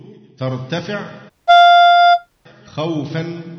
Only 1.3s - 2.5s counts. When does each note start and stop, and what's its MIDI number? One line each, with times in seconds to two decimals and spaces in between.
1.49 2.13 77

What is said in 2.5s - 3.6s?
خوفا